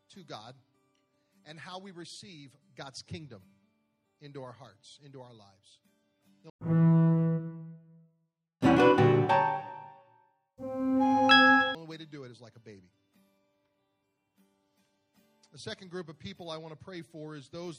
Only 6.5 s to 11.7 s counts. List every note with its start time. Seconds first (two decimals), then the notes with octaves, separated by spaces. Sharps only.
6.65 E3
8.62 E2 C3 G3 C#4 E4 F#5
8.76 D4 F#4 B4
8.98 A#2 D3 G3 F#4 G4
9.29 C#5 G5 A5 A#5
10.60 C4
10.99 G#5
11.29 E6 G#6